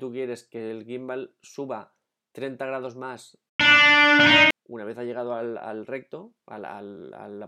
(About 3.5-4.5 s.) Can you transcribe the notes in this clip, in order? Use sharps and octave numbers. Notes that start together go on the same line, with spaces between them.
D4
D4
D#4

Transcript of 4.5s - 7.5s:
una vez ha llegado al, recto, a la,